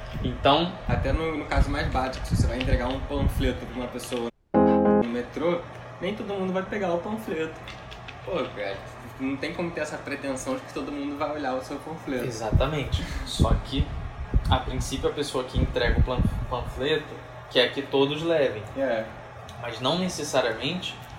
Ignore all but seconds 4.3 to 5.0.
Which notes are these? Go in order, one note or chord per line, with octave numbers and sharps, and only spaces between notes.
E2 E3 G#3 C4
G#3